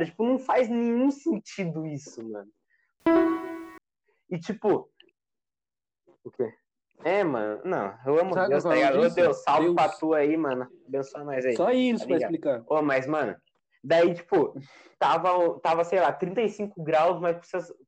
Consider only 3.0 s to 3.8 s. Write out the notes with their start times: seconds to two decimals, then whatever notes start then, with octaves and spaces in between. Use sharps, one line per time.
3.06 E4
3.16 F#4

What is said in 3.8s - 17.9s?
E tipo. O quê? É, mano. Não, eu amo Sabe Deus, tá é ligado? Ô? Deus, salve Deus. pra tu aí, mano. Abençoa nós aí. Só isso Tá pra explicar. Ô, mas, mano, daí, tipo, tava, tava, sei lá, 35 graus, mas com sens-